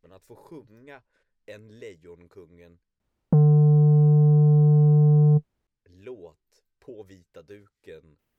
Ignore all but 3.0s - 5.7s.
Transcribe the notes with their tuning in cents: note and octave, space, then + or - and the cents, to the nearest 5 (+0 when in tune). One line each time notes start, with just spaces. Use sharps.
D3 +30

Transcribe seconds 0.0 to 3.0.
Men att få sjunga en Lejonkungen